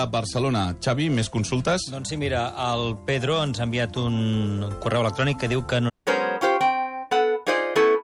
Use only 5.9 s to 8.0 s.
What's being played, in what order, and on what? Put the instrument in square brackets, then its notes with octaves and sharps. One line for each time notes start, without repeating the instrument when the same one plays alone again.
[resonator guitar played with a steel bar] F#3 G#3 B3 C#4 A#4 C5
C#4 F4 G4 C5
C4 G5
B3 A4 F#5
D#4 F4 G#4 C5 D5 D#5
A3 B3 C#4 E4 A4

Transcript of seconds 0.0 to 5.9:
Barcelona. Xavi, més consultes? Doncs sí, mira, el Pedro ens ha enviat un correu electrònic que diu que en